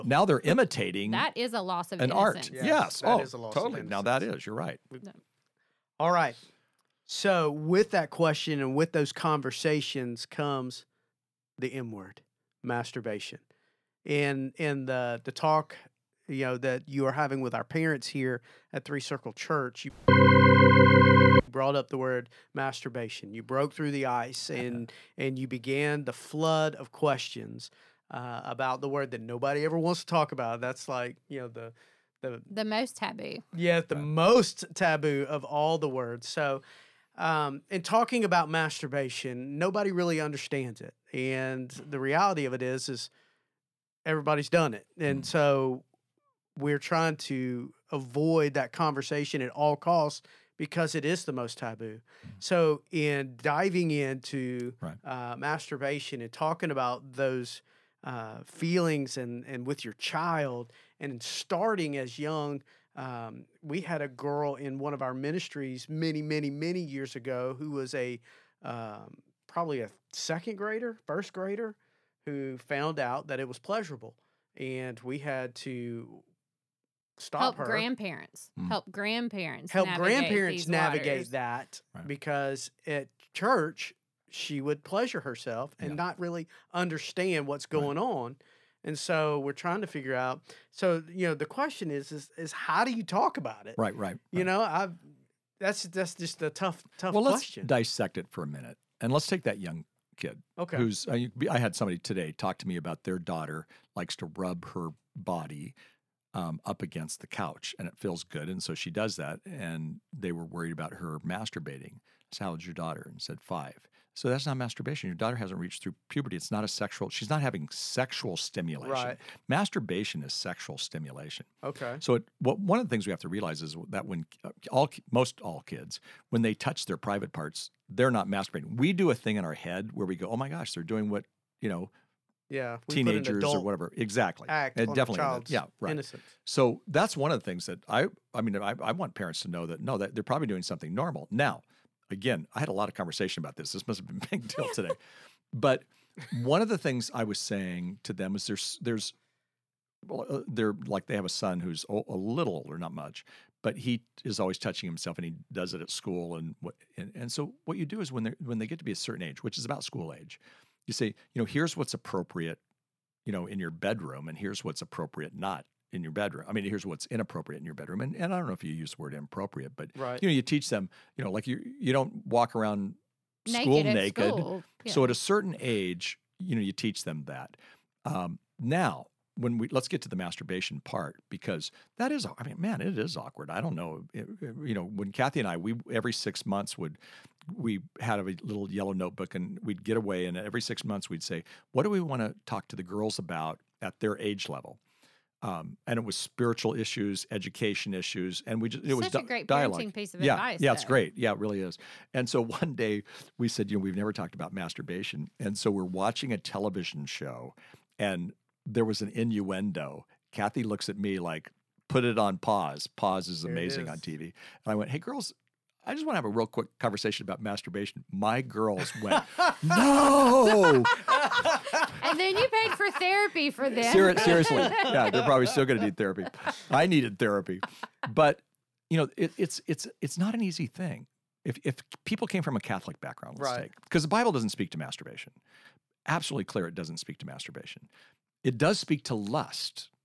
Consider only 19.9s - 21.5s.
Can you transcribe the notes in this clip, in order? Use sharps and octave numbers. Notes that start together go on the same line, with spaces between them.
G2 C3 B4 C5 C6